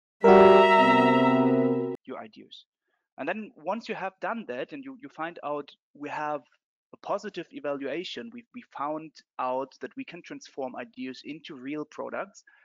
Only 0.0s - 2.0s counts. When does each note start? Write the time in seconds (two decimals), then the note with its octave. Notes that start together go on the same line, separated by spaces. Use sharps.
0.24 G3 F#4 A#4 E5 A#5
0.80 C3 B3 C4